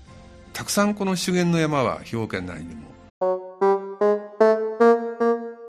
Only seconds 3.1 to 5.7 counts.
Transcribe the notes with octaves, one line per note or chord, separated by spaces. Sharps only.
F#3
G3
G#3
A3
A#3
A#3